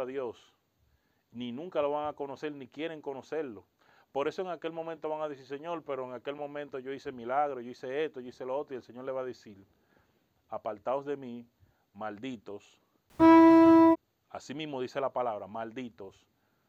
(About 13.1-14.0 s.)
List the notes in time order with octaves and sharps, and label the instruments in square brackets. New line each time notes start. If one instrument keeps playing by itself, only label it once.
[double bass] E4